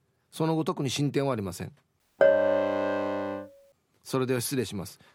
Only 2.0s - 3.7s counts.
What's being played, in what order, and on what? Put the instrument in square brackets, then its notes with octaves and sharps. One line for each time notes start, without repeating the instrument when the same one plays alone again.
[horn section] G2 D4 C5 [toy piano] C#5 [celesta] D#5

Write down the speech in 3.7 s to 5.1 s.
それでは失礼します。